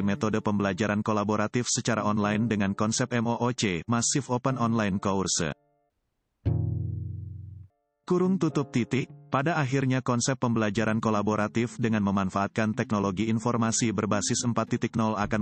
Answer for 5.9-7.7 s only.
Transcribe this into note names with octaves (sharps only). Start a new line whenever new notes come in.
F#2 A#2 D#3